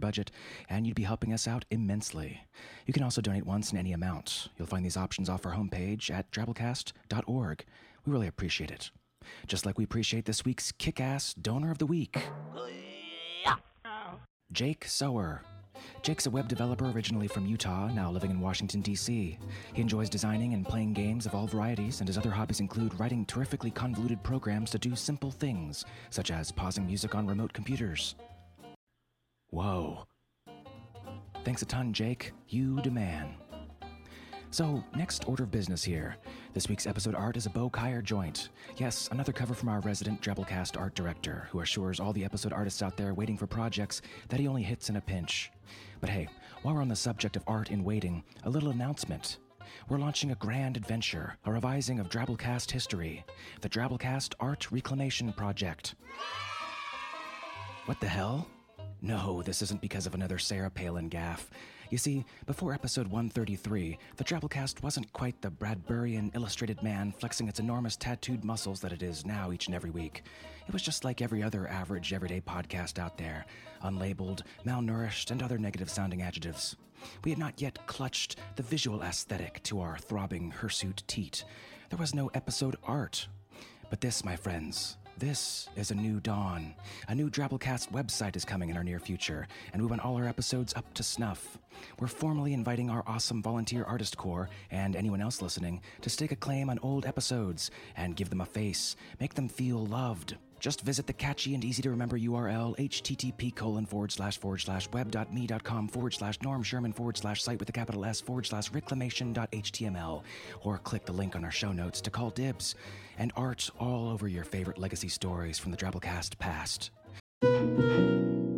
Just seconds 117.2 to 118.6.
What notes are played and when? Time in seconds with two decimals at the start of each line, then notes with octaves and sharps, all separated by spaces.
117.42 B2 B4
117.59 A#3 D#4
117.77 B2 A#4
117.94 F#3 C#4 E4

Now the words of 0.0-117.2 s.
budget, and you'd be helping us out immensely. You can also donate once in any amount. You'll find these options off our homepage at drabblecast.org. We really appreciate it. Just like we appreciate this week's kick ass donor of the week Jake Sower. Jake's a web developer originally from Utah, now living in Washington, D.C. He enjoys designing and playing games of all varieties, and his other hobbies include writing terrifically convoluted programs to do simple things, such as pausing music on remote computers. Whoa. Thanks a ton, Jake. You demand. So, next order of business here. This week's episode art is a Bo Kaier joint. Yes, another cover from our resident Drabblecast art director, who assures all the episode artists out there waiting for projects that he only hits in a pinch. But hey, while we're on the subject of art in waiting, a little announcement. We're launching a grand adventure, a revising of Drabblecast history, the Drabblecast Art Reclamation Project. What the hell? No, this isn't because of another Sarah Palin gaffe. You see, before episode 133, the Drabblecast wasn't quite the Bradburian illustrated man flexing its enormous tattooed muscles that it is now each and every week. It was just like every other average, everyday podcast out there unlabeled, malnourished, and other negative sounding adjectives. We had not yet clutched the visual aesthetic to our throbbing hirsute teat. There was no episode art. But this, my friends, this is a new dawn. A new Drabblecast website is coming in our near future, and we want all our episodes up to snuff. We're formally inviting our awesome volunteer artist corps and anyone else listening to stake a claim on old episodes and give them a face, make them feel loved. Just visit the catchy and easy to remember URL http colon forward slash forward slash web.me.com forward slash Norm Sherman forward slash site with a capital S forward slash reclamation.html or click the link on our show notes to call dibs and art all over your favorite legacy stories from the Drabblecast past.